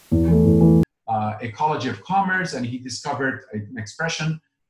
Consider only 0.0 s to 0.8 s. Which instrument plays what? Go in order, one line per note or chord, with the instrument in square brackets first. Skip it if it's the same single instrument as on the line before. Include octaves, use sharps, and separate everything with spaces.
[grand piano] E2
E3 A3
E2
E3 A3